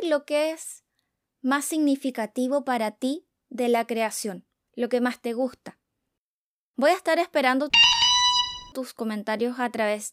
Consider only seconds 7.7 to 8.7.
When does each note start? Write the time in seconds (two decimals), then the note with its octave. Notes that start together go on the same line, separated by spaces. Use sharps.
7.74 A#5
7.84 B5
7.93 A#5
8.02 B5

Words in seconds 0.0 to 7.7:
lo que es más significativo para ti de la creación, lo que más te gusta. Voy a estar esperando